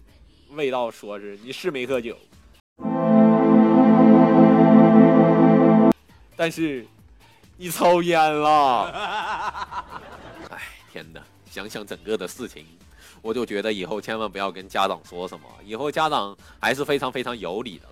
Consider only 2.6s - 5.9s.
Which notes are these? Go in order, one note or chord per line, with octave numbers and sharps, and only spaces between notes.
E3 A3 C4